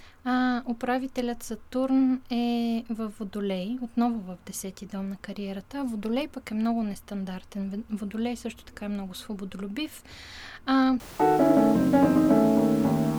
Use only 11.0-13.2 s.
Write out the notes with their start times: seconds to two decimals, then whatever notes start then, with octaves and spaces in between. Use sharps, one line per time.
11.19 D#3 F#4 A4
11.39 C#4 E4
11.47 D#3
11.56 A3 C#4
11.74 F#1 C4
11.93 C#4
12.02 E2 C4 D#4
12.15 C4 D#4
12.29 D#3 A3 C#4
12.57 D#2
12.84 D#2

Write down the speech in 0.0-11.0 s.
а, управителят Сатурн е в Водолей, отново в 10 дом на кариерата. Водолей пък е много нестандартен. Водолей също така е много свободолюбив, а,